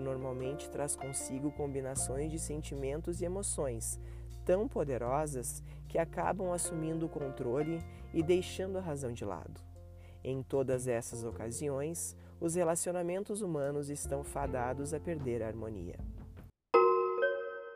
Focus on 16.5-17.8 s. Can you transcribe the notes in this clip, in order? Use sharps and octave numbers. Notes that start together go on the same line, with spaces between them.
F#4 A#4 A#5
A#4 C#5